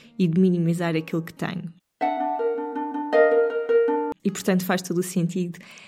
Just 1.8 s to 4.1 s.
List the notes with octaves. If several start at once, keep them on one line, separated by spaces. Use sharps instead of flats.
D4 E5 F#5
D4
A#4
D4
D4
D4
A#4 D#5 F5
A#4
A#4
A#4
D4